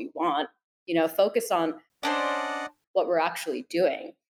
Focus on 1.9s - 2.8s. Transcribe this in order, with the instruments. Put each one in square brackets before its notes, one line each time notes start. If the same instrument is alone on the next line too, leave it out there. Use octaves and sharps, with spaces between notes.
[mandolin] C#4 D4 C5 [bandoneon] D5 D#5 F#5